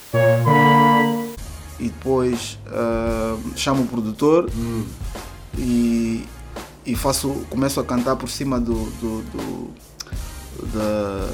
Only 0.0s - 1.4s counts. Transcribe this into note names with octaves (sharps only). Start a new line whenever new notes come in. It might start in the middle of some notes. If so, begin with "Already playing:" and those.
A#2 C#5
D3 A#3 B5